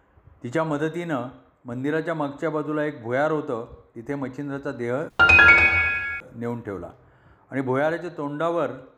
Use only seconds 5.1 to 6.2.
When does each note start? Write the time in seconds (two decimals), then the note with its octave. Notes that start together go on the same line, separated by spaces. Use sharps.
5.19 F6
5.29 D#7
5.39 G#6
5.48 C#7
5.58 D#7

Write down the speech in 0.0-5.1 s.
तिच्या मदतीनं मंदिराच्या मागच्या बाजूला एक भुयार होतं. तिथे मच्छिंद्राचा देह